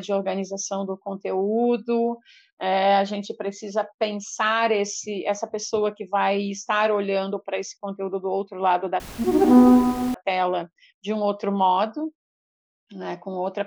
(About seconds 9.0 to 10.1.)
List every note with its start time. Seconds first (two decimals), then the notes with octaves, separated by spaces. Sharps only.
9.18 A#3
9.25 F#4
9.32 D#4
9.40 G4
9.47 B3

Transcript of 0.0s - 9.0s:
de organização do conteúdo, é, a gente precisa pensar esse, essa pessoa que vai estar olhando para esse conteúdo do outro lado da